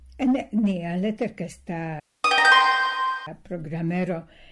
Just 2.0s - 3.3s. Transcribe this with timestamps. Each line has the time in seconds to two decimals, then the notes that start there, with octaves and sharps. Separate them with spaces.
2.24 D#6
2.31 G5
2.38 A#5
2.45 G6
2.52 C6